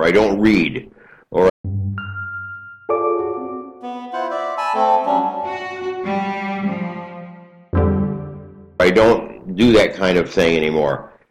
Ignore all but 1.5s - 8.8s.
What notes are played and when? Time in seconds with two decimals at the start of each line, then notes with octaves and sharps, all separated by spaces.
1.65 G2
1.98 F6
2.89 F4 G#4 A4 C#5 D5 D6
3.19 F#4
3.37 C4
3.82 B3
4.13 E4 F4 C5 F#5
4.31 D5 E5
4.58 G#5 A5 B5 E6
4.74 A3 C4 A4
5.06 F#3 G3 C#4 D4
5.45 F#4
6.04 G3
6.64 F3
7.73 F2 D3 G3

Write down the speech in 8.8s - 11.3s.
I don't do that kind of thing anymore.